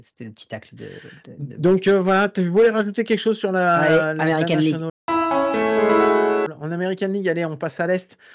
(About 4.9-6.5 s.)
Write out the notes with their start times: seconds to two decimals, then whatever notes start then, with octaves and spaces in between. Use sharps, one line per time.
5.08 E4
5.31 C#4
5.54 A3
5.77 G#3
5.89 E4
6.00 F#4